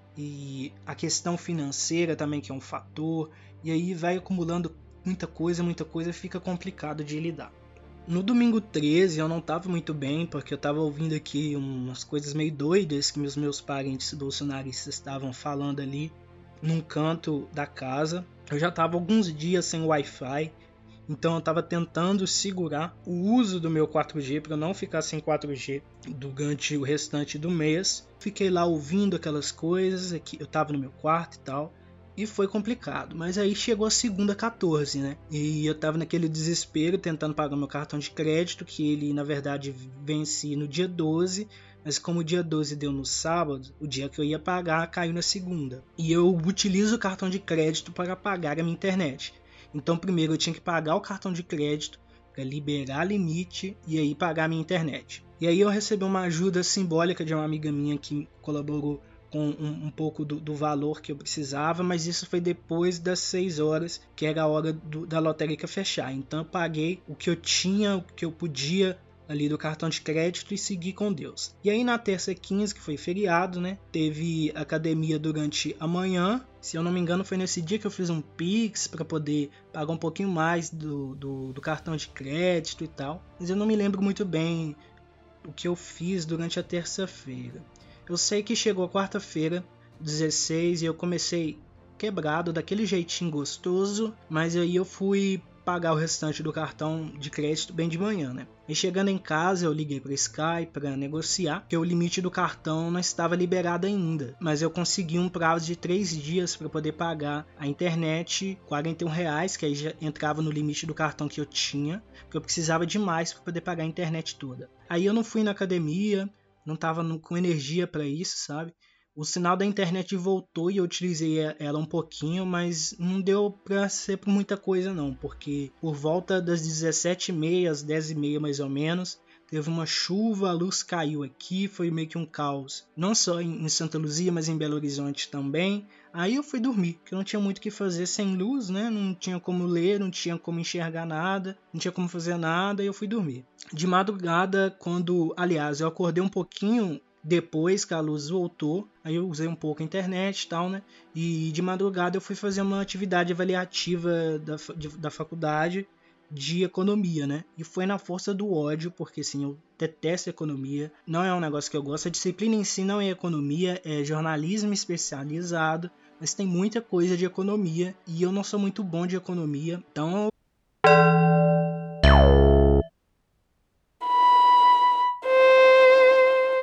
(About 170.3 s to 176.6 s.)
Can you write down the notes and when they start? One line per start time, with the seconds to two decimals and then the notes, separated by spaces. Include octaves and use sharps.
170.84 E3 D5
172.04 C#2 E5
174.07 B5
175.27 C5